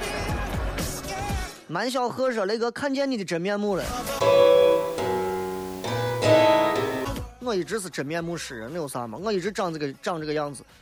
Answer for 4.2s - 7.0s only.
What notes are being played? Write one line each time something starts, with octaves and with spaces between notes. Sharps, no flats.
G2 E3 E4 B4 C#5
F#2
A#2 B4
D3 G#3 A3 D#4 E4
C3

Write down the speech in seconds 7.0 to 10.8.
我一直是真面目示人，那有啥嘛？我一直长这个长这个样子。